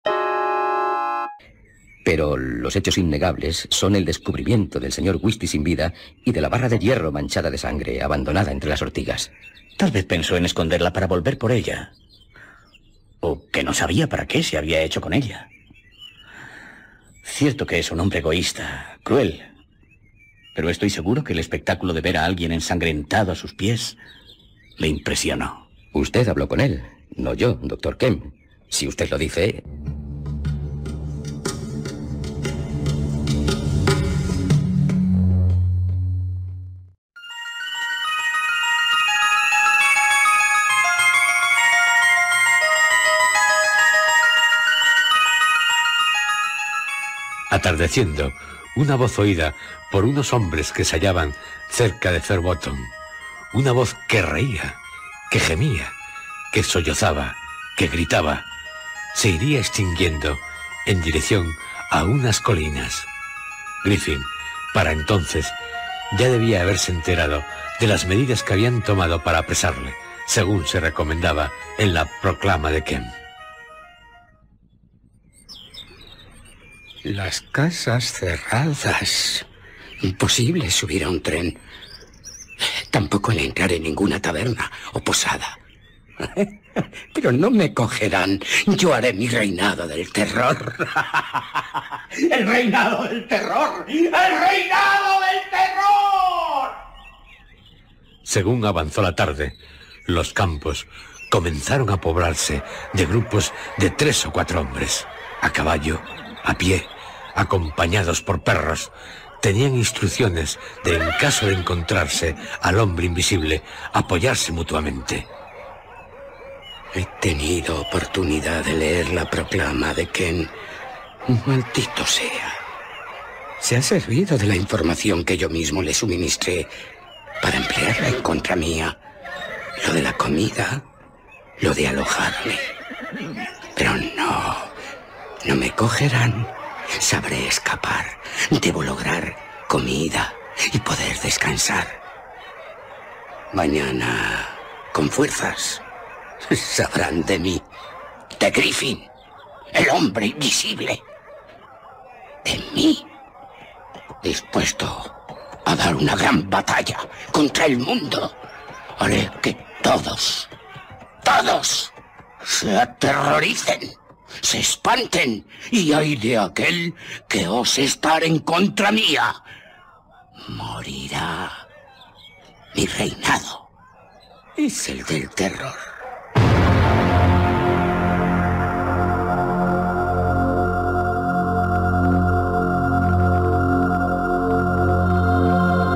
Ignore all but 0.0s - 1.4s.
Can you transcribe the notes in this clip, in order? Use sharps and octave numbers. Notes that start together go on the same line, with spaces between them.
D4 F4 F#4 G#4 D#5 G#5 E6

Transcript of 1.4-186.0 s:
Pero los hechos innegables son el descubrimiento del señor Whisty sin vida y de la barra de hierro manchada de sangre, abandonada entre las ortigas. Tal vez pensó en esconderla para volver por ella. O que no sabía para qué se había hecho con ella. Cierto que es un hombre egoísta, cruel. Pero estoy seguro que el espectáculo de ver a alguien ensangrentado a sus pies le impresionó. Usted habló con él, no yo, doctor Kemp. Si usted lo dice, Atardeciendo, una voz oída por unos hombres que se hallaban cerca de Fairbottom. Una voz que reía, que gemía, que sollozaba, que gritaba. Se iría extinguiendo en dirección a unas colinas. Griffin, para entonces, ya debía haberse enterado de las medidas que habían tomado para apresarle, según se recomendaba en la proclama de Kemp. Las casas cerradas. Imposible subir a un tren. Tampoco el entrar en ninguna taberna o posada. Pero no me cogerán. Yo haré mi reinado del terror. ¡El reinado del terror! ¡El reinado del terror! Según avanzó la tarde, los campos comenzaron a poblarse de grupos de tres o cuatro hombres. a caballo, a pie, acompañados por perros, tenían instrucciones de, en caso de encontrarse al hombre invisible, apoyarse mutuamente. He tenido oportunidad de leer la proclama de Ken. Maldito sea. Se ha servido de la información que yo mismo le suministré para emplearla en contra mía. Lo de la comida, lo de alojarme. Pero no, no me cogerán. Sabré escapar. Debo lograr comida y poder descansar. Mañana, con fuerzas, sabrán de mí. De Griffin, el hombre invisible. De mí. Dispuesto a dar una gran batalla contra el mundo. Haré que todos, todos, se aterroricen, se espanten y hay de aquel que ose estar en contra mía. Morirá. Mi reinado es el del terror.